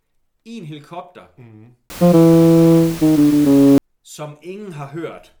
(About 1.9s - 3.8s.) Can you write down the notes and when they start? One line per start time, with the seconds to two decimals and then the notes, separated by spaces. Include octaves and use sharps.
2.01 F3
2.13 E3
3.01 D#3
3.17 D3
3.31 D3
3.46 C#3